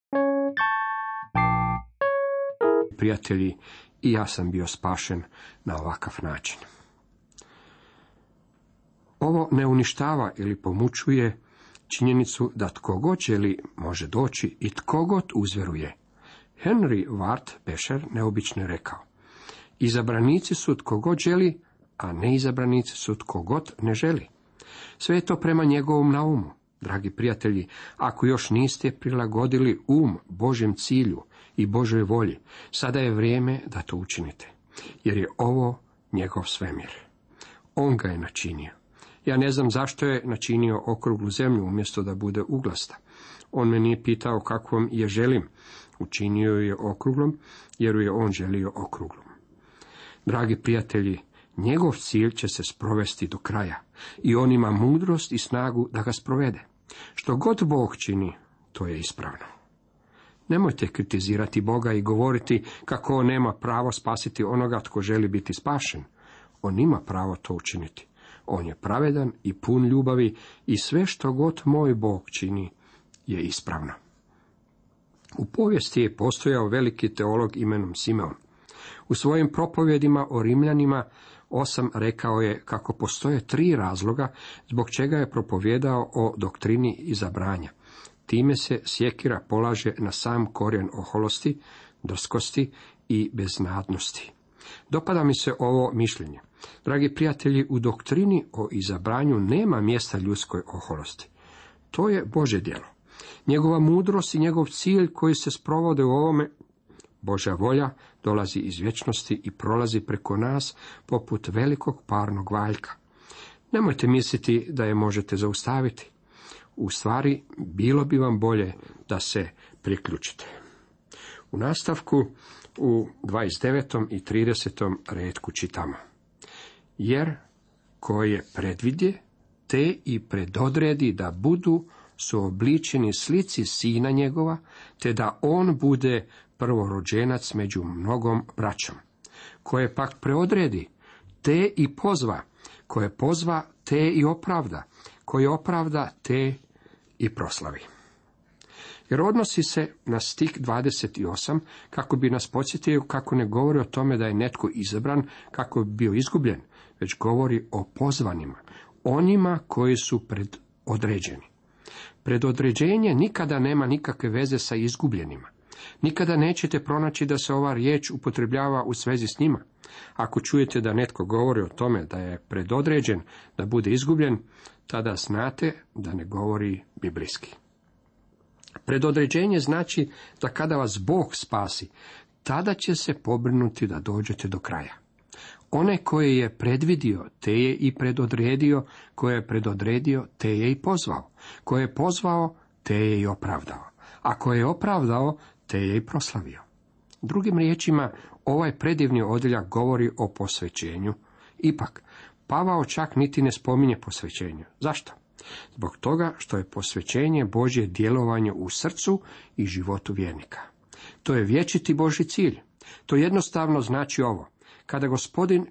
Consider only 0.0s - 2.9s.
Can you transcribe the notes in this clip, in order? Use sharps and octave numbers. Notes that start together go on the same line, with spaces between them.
C#4 C#5
A5 C#6 G6 A6
A#1 G5 A5 D6 C7
C#5
E4 G#4 A#4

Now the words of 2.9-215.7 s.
prijatelji, i ja sam bio spašen na ovakav način. Ovo ne uništava ili pomučuje činjenicu da tko god želi može doći i tko god uzveruje. Henry Ward Beecher neobično rekao. Izabranici su tko god želi, a neizabranici su tko god ne želi. Sve je to prema njegovom naumu. Dragi prijatelji, ako još niste prilagodili um Božem cilju i Božoj volji, sada je vrijeme da to učinite, jer je ovo njegov svemir. On ga je načinio. Ja ne znam zašto je načinio okruglu zemlju umjesto da bude uglasta. On me nije pitao kakvom je želim. Učinio je okruglom, jer je on želio okruglom. Dragi prijatelji, njegov cilj će se sprovesti do kraja i on ima mudrost i snagu da ga sprovede. Što god Bog čini, to je ispravno. Nemojte kritizirati Boga i govoriti kako on nema pravo spasiti onoga tko želi biti spašen. On ima pravo to učiniti. On je pravedan i pun ljubavi i sve što god moj Bog čini je ispravno. U povijesti je postojao veliki teolog imenom Simeon. U svojim propovjedima o Rimljanima osam rekao je kako postoje tri razloga zbog čega je propovjedao o doktrini izabranja. Time se sjekira polaže na sam korijen oholosti, drskosti i beznadnosti. Dopada mi se ovo mišljenje. Dragi prijatelji, u doktrini o izabranju nema mjesta ljudskoj oholosti. To je Bože djelo. Njegova mudrost i njegov cilj koji se sprovode u ovome Božja volja dolazi iz vječnosti i prolazi preko nas poput velikog parnog valjka. Nemojte misliti da je možete zaustaviti. U stvari, bilo bi vam bolje da se priključite. U nastavku u 29. i 30. redku čitamo. Jer koje predvidje, te i predodredi da budu suobličeni slici sina njegova, te da on bude prvorođenac među mnogom braćom. Koje pak preodredi, te i pozva, koje pozva, te i opravda, koje opravda, te i proslavi. Jer odnosi se na stik 28, kako bi nas podsjetio kako ne govori o tome da je netko izabran, kako bi bio izgubljen, već govori o pozvanima, onima koji su predodređeni. Predodređenje nikada nema nikakve veze sa izgubljenima. Nikada nećete pronaći da se ova riječ upotrebljava u svezi s njima. Ako čujete da netko govori o tome da je predodređen da bude izgubljen, tada znate da ne govori biblijski. Predodređenje znači da kada vas Bog spasi, tada će se pobrinuti da dođete do kraja. One koje je predvidio, te je i predodredio, koje je predodredio, te je i pozvao. Koje je pozvao, te je i opravdao. A koje je opravdao, te je i proslavio. Drugim riječima, ovaj predivni odjeljak govori o posvećenju. Ipak, Pavao čak niti ne spominje posvećenju. Zašto? Zbog toga što je posvećenje Božje djelovanje u srcu i životu vjernika. To je vječiti Boži cilj. To jednostavno znači ovo. Kada gospodin,